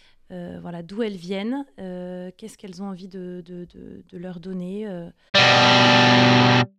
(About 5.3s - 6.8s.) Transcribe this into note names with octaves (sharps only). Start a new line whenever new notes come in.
B2 G3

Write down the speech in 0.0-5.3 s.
Euh, voilà, d'où elles viennent, qu'est-ce qu'elles ont envie de, de, de leur donner.